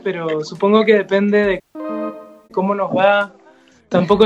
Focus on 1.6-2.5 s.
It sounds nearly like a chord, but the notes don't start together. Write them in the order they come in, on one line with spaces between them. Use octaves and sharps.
D#4 C5 D#5 A3